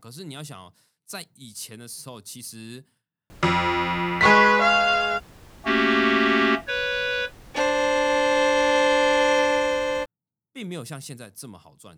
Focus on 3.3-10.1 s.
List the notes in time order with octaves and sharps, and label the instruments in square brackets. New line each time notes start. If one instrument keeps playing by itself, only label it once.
[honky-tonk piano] F2
[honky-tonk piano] G#3 C#6 B6 [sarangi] B4
[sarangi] F5
[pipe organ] A3 A#3 C#4 F#4 G4
B4 C#5
[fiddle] D4 C5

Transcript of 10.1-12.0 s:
并没有像现在这么好赚。